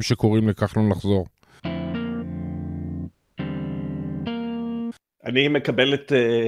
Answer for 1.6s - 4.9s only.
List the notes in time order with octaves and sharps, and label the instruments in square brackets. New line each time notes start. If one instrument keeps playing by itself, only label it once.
[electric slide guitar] F2 D3 F3 A3 C4 E4
A#3 A#4
E2 D3 G3 C4
A#3 A#4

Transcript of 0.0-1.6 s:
שקוראים לכחלון לחזור.